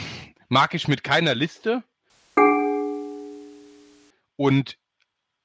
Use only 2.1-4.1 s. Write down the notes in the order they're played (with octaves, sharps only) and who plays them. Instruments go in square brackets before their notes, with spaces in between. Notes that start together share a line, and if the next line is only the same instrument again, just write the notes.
[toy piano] D4 G#4 F#5 G#5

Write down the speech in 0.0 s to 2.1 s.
mag ich mit keiner Liste